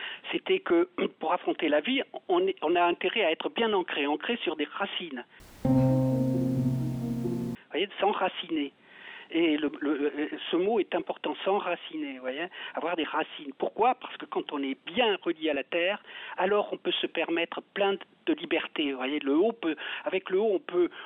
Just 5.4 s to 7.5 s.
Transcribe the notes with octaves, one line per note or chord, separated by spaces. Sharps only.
C3 C4
D#4
A#3
F3
C3
D#4
A#3
F3